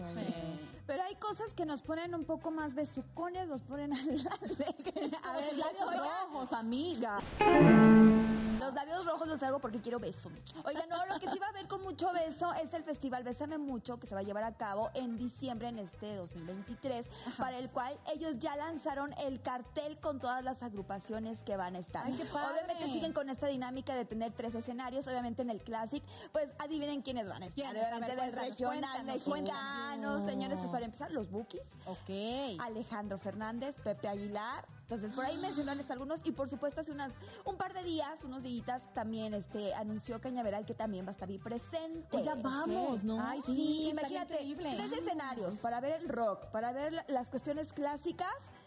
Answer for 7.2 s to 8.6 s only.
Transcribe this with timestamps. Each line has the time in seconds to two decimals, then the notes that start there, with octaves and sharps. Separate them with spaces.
7.41 G#4
7.47 F4
7.54 D4
7.60 E3
7.67 A3